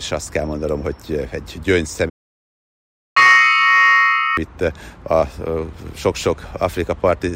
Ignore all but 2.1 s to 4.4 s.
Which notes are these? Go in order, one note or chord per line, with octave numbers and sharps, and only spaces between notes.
C#6 D#6 E6 A#6 C7 C#7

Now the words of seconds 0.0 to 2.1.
is azt kell mondanom, hogy egy gyöngyszem